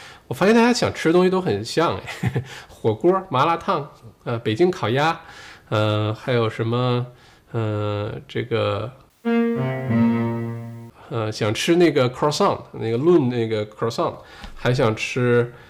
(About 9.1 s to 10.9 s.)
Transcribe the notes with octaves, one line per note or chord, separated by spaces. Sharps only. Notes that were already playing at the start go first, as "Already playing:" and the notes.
A#3
C3
A#2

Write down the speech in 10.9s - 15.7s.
呃，想吃那个 croissant，那个论那个 croissant，还想吃，